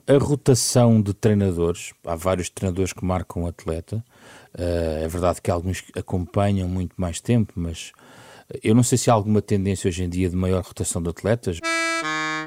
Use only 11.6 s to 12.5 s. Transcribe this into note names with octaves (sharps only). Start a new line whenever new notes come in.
E4
D#3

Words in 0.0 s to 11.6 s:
A rotação de treinadores, há vários treinadores que marcam o atleta. Uh, é verdade que alguns acompanham muito mais tempo, mas eu não sei se há alguma tendência hoje em dia de maior rotação de atletas.